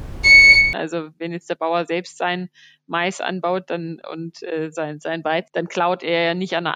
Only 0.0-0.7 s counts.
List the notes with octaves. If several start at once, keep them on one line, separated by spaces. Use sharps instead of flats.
C#7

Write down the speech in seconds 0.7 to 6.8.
Also wenn jetzt der Bauer selbst sein Mais anbaut dann und äh, sein, sein Weiz, dann klaut er ja nicht an einer